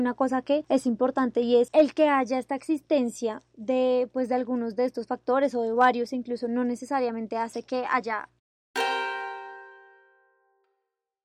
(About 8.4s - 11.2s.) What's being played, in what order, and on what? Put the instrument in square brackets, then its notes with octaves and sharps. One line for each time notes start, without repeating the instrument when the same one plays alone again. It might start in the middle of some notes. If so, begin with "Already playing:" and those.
[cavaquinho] G4 A#4 C5 G5